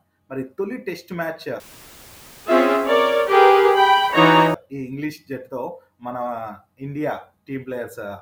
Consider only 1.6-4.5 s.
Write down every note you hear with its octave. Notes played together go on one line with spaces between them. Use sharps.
C4 C#4 F4 G#4 E5
A#4 C#5 D5
G4 G#4 A#4 B4
G5 B5
E3 D#4 F#4 C#5 A#5